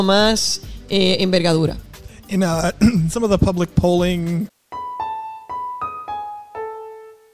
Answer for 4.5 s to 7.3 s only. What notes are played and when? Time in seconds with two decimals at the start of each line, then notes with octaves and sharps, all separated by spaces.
4.72 B5
5.00 A5
5.50 B5
5.81 D#6
6.08 G#5
6.55 A4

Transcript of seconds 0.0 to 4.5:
más eh, envergadura. In uh, some of the public polling